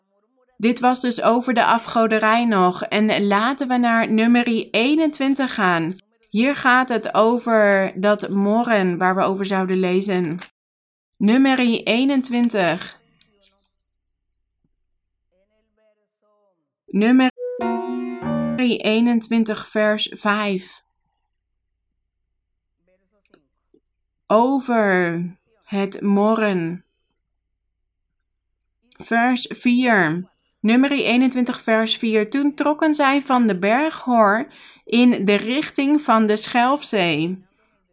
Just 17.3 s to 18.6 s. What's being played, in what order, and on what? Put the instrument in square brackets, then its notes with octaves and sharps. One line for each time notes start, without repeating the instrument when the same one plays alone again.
[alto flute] B4
[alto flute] A#3 [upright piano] F4 F#4 A#5
[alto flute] B3
[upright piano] D#2 D5 [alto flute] A#3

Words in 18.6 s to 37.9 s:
21, vers 5. Over het morgen. Vers 4. Nummer 21, vers 4. Toen trokken zij van de berg Hor in de richting van de Schelfzee.